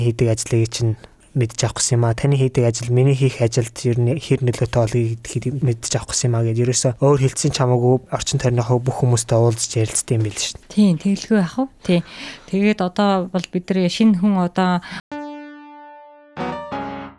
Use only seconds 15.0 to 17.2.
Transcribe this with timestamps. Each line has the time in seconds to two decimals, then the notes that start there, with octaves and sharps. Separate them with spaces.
15.12 D4
16.37 D#2 E3 F#3 B3
16.49 D5 A#5
16.71 C2 F#2 G#3 C#4 G#5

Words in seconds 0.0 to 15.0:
хийдэг ажлыг чинь мэдж авах гэсэн юм а. Таны хийдэг ажил миний хийх ажилд ер нь хэр нөлөөтэй болгийг гэдгийг мэдж авах гэсэн юм а гэж ерөөсөө өөр хэлцэн чамаагүй орчин тойрныхоо бүх хүмүүстэй уулзж ярилцдаг юм биш шүү. Тийм, тэгэлгүй ах уу? Тий. Тэгээд одоо бол бид нар шинэ хүн одоо